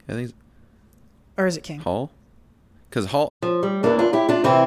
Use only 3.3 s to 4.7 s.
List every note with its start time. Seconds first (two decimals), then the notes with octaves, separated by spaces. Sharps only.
3.42 F3
3.63 G3
3.83 E2 E3 A#3 D4
3.99 D4 F4
4.13 E4 G4
4.29 D4 F4
4.44 C3 E3 C4 E4